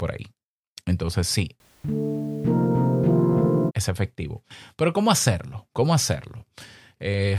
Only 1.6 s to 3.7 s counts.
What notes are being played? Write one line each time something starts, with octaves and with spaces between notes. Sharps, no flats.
D3 A3
C3 F3 A#3 D#4 A#4
C3 C4 E4
D#3 F3 A#3 E4 F4
D3 E3 A3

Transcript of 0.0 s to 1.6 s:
por ahí. Entonces sí,